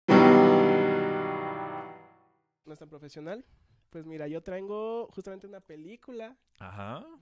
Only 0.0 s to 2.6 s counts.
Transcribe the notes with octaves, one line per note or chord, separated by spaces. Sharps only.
G2 B2 D#3 E3 F#3 G3